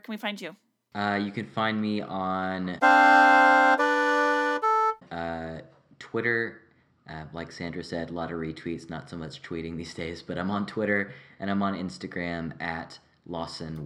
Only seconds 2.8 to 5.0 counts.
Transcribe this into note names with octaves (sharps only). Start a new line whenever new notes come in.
C4 D4 C5 F5
D4 B4 D5
A4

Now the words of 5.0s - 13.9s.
uh, Twitter. Uh, like Sandra said, a lot of retweets, not so much tweeting these days, but I'm on Twitter and I'm on Instagram at Lawson